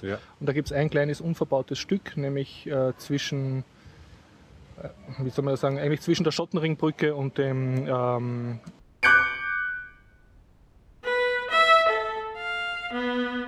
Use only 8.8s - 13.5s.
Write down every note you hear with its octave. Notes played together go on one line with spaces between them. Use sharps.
D6 F#6 G6 C#7 D7
B4
E5
A4
F5
B3